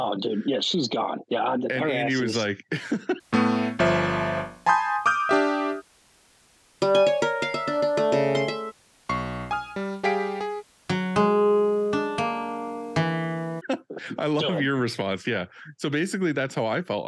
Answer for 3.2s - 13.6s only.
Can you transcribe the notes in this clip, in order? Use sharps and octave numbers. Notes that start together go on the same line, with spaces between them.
A2 A3 B3
G1 F3 E5
G#5 A5 B5 C6 D#6 G6
D6 D#6 F6 G6
D4 G4 E5
G3
G#5
C#5
A#4
F5
E5
D4
D4
A3
C#3
C6
E5
B1 C#6 C7
G#5 D#6 F6
G3
G3 G4 G#4 F5 B6 D7
G#4
F#3
G#3
D4
A#3
E3